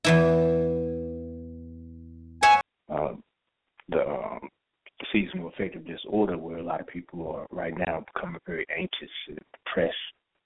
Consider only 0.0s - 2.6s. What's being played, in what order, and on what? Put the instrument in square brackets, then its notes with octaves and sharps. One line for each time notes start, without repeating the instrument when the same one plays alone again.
[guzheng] E2 E3 E4
[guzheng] C#5 E5 F#5 [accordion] G#5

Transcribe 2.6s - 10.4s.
uh, the um, seasonal affective disorder, where a lot of people are right now becoming very anxious and depressed.